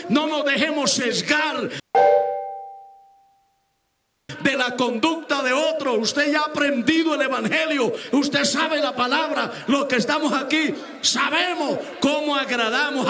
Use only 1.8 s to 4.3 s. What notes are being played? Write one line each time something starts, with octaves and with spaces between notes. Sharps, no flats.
A#4 B4 D5 G5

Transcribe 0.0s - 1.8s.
no nos dejemos sesgar